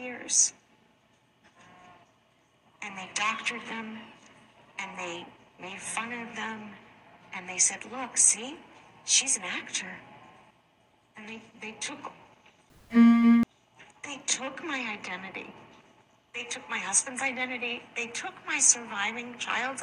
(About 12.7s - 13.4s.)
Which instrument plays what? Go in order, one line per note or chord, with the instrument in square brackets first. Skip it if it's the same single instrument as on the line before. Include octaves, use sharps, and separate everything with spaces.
[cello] A#3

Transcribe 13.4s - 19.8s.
they took my identity. They took my husband's identity. They took my surviving child's